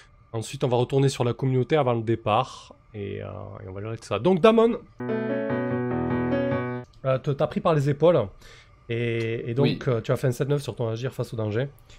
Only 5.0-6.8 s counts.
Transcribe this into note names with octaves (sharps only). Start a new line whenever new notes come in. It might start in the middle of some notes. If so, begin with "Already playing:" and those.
Already playing: B2
A3
C#4
B2
B2
E2
B2
C#4
B2